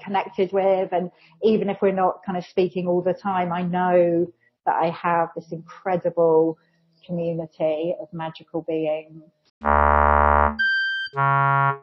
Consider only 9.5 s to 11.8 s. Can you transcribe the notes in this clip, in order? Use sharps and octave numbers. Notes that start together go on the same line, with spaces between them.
D2
G6
C#3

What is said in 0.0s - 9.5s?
connected with. And even if we're not kind of speaking all the time, I know that I have this incredible community of magical beings